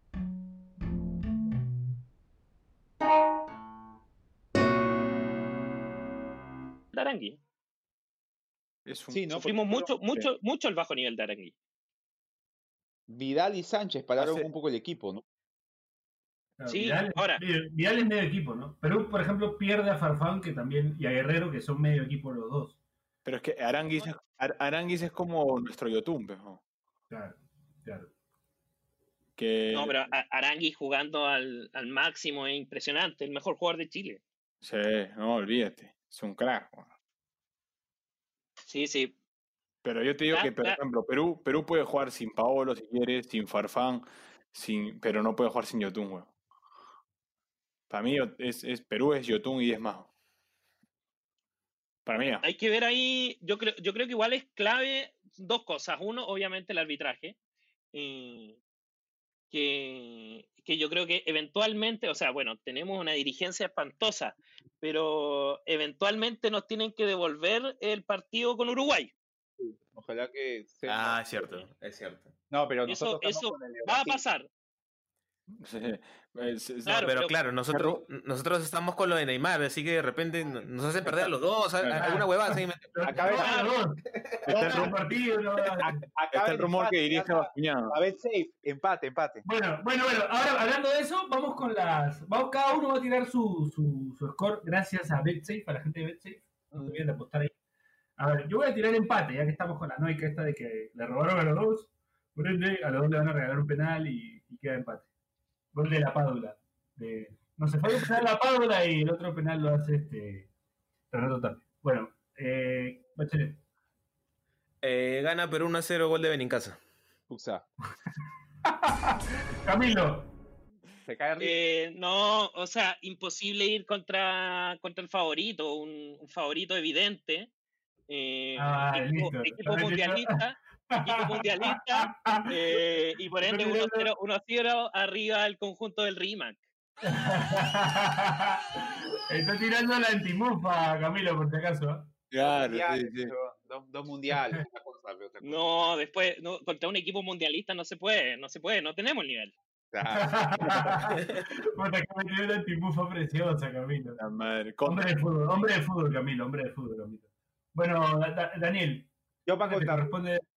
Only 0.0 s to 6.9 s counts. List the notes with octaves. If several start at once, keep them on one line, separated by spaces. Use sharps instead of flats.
F#3
D1 F3
D#3 A3
B2
D#4 F#4 D#5 G5 G#5 A#5
A2
C2 A#2 F#4 C#5 D#7